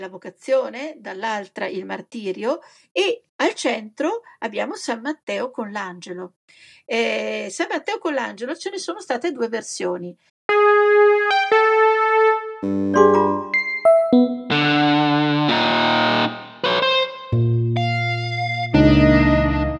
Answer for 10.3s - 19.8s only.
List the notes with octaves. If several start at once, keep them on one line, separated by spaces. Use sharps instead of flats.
G#4
G5
A4
G2
D4 G4 G#4 D5 C6 D6
F4 A#5 D6
C7
E5
B3
D3
A#2 D#4
B4 C#5
C5
A#2
F5
C#2 E3 A#3 D4 D#4 D#5